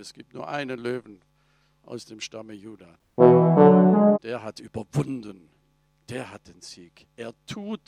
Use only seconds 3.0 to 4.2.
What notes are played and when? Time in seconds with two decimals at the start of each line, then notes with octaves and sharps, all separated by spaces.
3.19 B2 E3
3.56 D3 F#3
3.93 G#3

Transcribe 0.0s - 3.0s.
es gibt nur einen Löwen aus dem Stamme Juda.